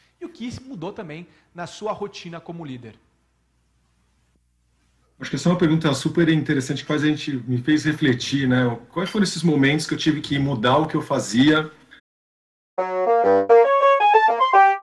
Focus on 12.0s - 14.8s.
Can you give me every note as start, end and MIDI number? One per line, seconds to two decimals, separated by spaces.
12.78 13.05 54
13.07 13.23 58
13.24 13.39 43
13.49 13.64 58
13.64 13.80 73
13.81 13.94 73
14.00 14.10 80
14.14 14.25 81
14.29 14.35 58
14.40 14.53 84
14.54 14.72 67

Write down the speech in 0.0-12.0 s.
E o que mudou também na sua rotina como líder? Acho que essa é uma pergunta super interessante que faz a gente me fez refletir, né? Quais foram esses momentos que eu tive que mudar o que eu fazia